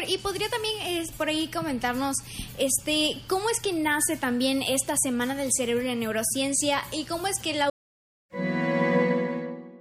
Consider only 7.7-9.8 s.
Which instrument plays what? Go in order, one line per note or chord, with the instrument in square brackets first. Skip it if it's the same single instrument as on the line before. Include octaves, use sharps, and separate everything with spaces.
[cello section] E3 F#3 A#3 B3 B4 C#5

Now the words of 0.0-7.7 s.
Y podría también por ahí comentarnos este, cómo es que nace también esta Semana del Cerebro y la Neurociencia y cómo es que la